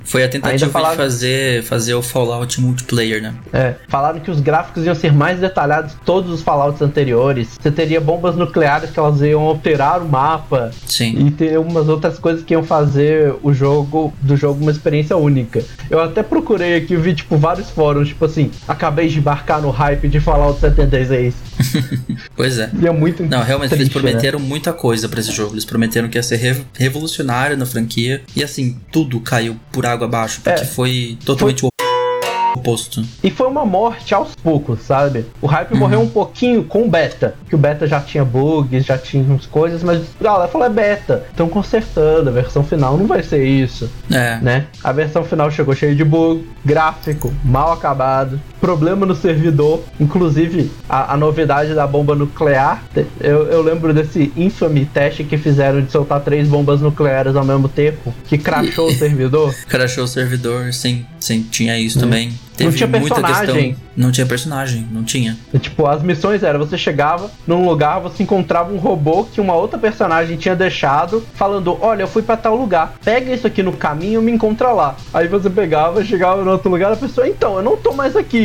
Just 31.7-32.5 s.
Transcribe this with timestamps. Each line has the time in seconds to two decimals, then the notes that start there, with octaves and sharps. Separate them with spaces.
31.79 B2 B4
32.22 F#3 A#3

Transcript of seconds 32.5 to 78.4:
o oposto. E foi uma morte aos poucos, sabe? O hype uhum. morreu um pouquinho com o beta, que o beta já tinha bugs, já tinha umas coisas, mas a galera falou é beta, estão a versão final não vai ser isso. É. Né? A versão final chegou cheia de bug, gráfico mal acabado, problema no servidor, inclusive a, a novidade da bomba nuclear. Eu, eu lembro desse infame teste que fizeram de soltar três bombas nucleares ao mesmo tempo, que crashou o servidor. Crashou o servidor, sim, sim, tinha isso hum. também. Teve não tinha personagem. Questão, não tinha personagem, não tinha. E, tipo, as missões eram, você chegava num lugar, você encontrava um robô que uma outra personagem tinha deixado, falando, olha, eu fui para tal lugar, pega isso aqui no caminho e me encontra lá. Aí você pegava, chegava no outro lugar, a pessoa, então, eu não tô mais aqui,